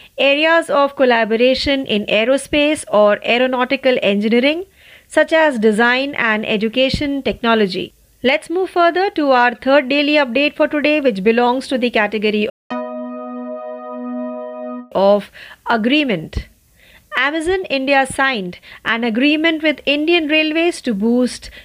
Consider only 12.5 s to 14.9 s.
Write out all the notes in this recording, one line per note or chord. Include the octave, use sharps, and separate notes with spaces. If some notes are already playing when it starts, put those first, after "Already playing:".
B3 D#5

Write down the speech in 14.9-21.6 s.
of agreement. Amazon India signed an agreement with Indian Railways to boost